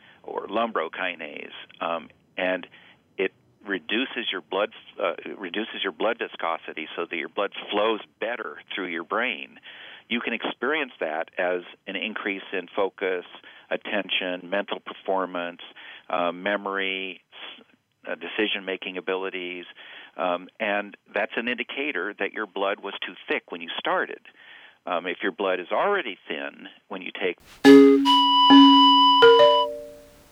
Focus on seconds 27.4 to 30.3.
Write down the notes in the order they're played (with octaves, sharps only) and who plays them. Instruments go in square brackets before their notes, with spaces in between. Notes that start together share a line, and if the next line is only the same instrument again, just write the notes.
[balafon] C#4 [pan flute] G#4
[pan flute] B5
[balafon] C#4
A#4
D5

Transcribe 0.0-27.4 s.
or lumbrokinase, um, and it reduces your blood uh, reduces your blood viscosity so that your blood flows better through your brain. You can experience that as an increase in focus, attention, mental performance, uh, memory, uh, decision making abilities, um, and that's an indicator that your blood was too thick when you started. Um, if your blood is already thin when you take